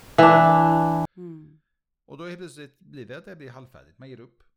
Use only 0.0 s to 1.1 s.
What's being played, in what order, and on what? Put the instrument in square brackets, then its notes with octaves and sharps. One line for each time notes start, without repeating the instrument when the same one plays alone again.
[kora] E3 D4